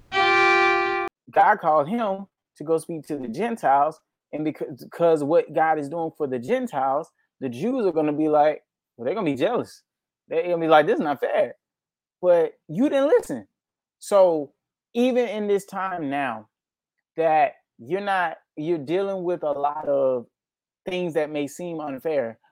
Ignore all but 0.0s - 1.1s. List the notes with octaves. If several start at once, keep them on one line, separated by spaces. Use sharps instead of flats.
F4 G4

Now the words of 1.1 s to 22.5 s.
God called him to go speak to the Gentiles. And because, because what God is doing for the Gentiles, the Jews are to be like, well, they're to be jealous. They're to be like, this is not fair. But you didn't listen. So even in this time now that you're not, you're dealing with a lot of things that may seem unfair.